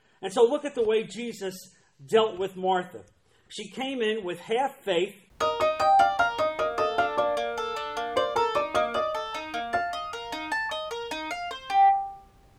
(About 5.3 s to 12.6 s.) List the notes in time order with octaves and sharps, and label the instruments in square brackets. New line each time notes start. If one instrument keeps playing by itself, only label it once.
[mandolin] A#4 [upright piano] D#5 D#6
[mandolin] D#4 [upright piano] D#5 D#6
[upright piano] D#5 D#6 [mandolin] G5
[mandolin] D5 [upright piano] F5 F6
[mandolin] A#4 [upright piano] F5 F6
[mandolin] D#4 [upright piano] D#5 D#6
[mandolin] A#3 [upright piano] D#5 D#6
[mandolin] A4 [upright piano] D#5 D#6
[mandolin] D4 [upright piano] F5 F6
[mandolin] A#3 [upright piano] D5 D6
[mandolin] A#3
A4
D4
A#3
[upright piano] C5 C6 [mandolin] D5
[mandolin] A4 [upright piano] A#4 A#5
[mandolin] D#4 [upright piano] D5 D6
[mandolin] A#3 [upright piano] D#5 D#6
[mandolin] D5 [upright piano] D#5 D#6
[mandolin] A4
D#4
A#3
[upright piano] F5 F6 [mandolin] A5
[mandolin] D#5
A#4
D#4
A5
D#5
A#4
D#4
F5
C5
G4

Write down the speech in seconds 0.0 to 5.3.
And so look at the way Jesus dealt with Martha. She came in with half faith